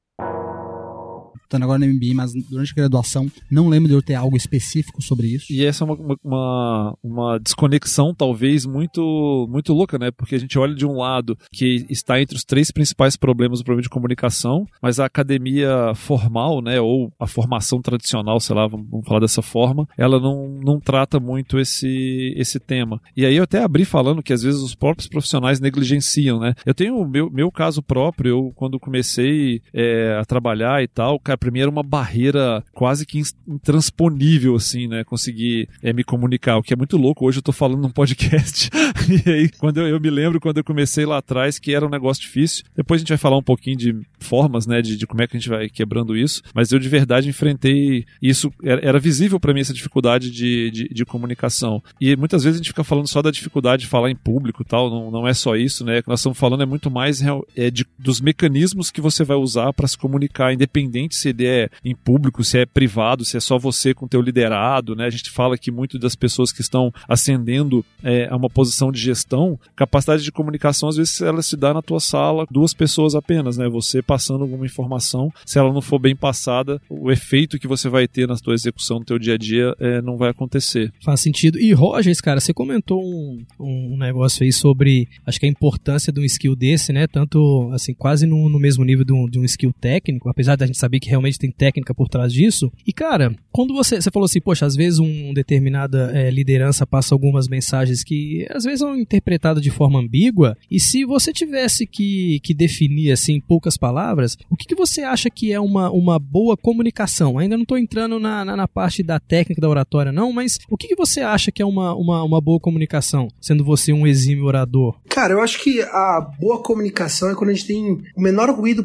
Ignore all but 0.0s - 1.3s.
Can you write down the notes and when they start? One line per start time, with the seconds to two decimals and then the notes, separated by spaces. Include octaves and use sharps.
0.19 F#2 A#2 E3 F#3